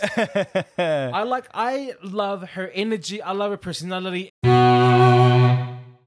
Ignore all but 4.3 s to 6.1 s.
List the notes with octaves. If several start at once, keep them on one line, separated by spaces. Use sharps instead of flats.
B2 F#4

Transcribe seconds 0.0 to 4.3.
I like. I love her energy. I love her personality.